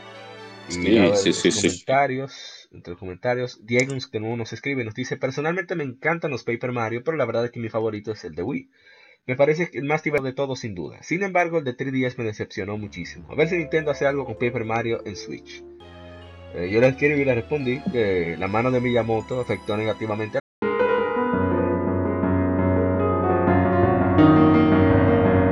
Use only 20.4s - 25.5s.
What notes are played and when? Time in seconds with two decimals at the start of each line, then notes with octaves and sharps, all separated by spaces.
20.62 G#3 A#4
20.79 G#3 B4
20.89 A#4
20.98 G#3 G#4
21.16 B3
21.33 F#2 A#4
21.51 F3
21.58 B4
21.69 F3
21.87 F#2
22.05 G#3
22.23 F#2
22.40 B3
22.59 F#2
22.76 G#3 A#4
22.94 G#3
22.99 G#4
23.12 F3
23.24 F#4
23.30 F3
23.47 F#2 F4
23.65 F#2
23.73 F4
23.82 G#1 F#4
24.01 F#2
24.18 D#3 D#4
24.36 A#3
24.54 A#3
24.72 F#2
24.89 G#1
25.08 A#3
25.25 F#2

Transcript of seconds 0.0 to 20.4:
Y sí, sí, sí, comentarios, entre los comentarios, Diego que no nos escribe, nos dice, personalmente me encantan los Paper Mario, pero la verdad es que mi favorito es el de Wii. Me parece el más divertido de todos sin duda. Sin embargo, el de 3DS me decepcionó muchísimo. A ver si Nintendo hace algo con Paper Mario en Switch. Eh, yo le escribí y le respondí que la mano de Miyamoto afectó negativamente a